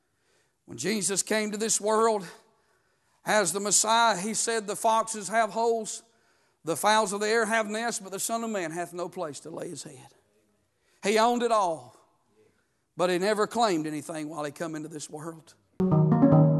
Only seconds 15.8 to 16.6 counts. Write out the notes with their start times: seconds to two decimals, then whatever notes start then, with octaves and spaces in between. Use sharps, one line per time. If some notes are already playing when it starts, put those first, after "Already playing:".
Already playing: F#3
15.92 D#3
16.12 A#3
16.22 C#4
16.32 D#3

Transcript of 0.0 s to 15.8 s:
When Jesus came to this world as the Messiah, he said, The foxes have holes, the fowls of the air have nests, but the Son of Man hath no place to lay his head. He owned it all, but he never claimed anything while he come into this world.